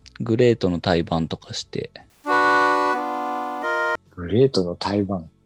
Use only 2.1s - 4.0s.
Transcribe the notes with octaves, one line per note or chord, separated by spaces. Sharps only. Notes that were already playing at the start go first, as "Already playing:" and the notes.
D4 F#4 B4
B3 D4 F4
F4 A#4 D#5